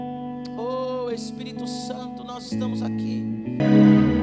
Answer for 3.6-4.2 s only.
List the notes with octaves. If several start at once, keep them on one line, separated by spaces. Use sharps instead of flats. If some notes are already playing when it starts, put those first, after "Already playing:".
Already playing: C#3 G#3 B3 D#4 B5
D#2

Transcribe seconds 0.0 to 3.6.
Oh Espírito Santo, nós estamos aqui,